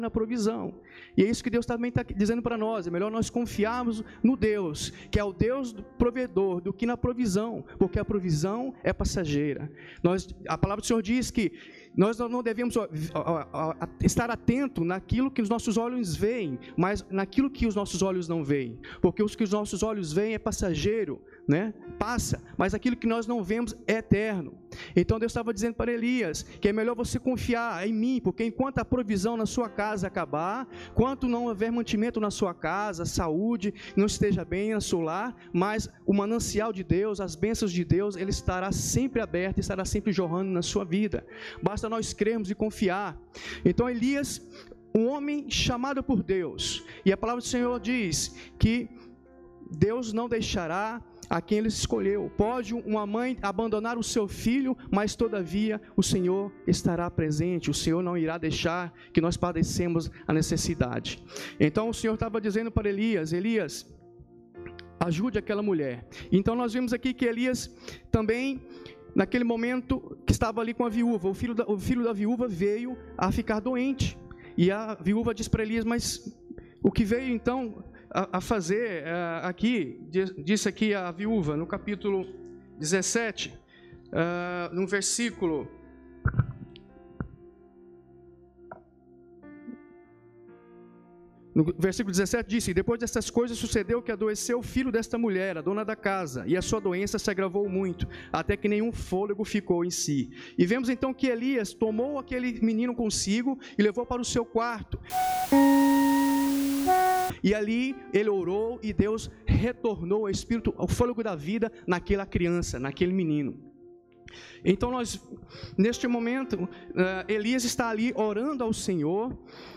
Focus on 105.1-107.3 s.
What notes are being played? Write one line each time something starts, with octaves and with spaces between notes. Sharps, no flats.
F#5
C#4 A#5
F#4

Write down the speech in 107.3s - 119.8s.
e ali ele orou e Deus retornou o espírito, o fôlego da vida naquela criança, naquele menino. Então nós, neste momento, eh, Elias está ali orando ao Senhor,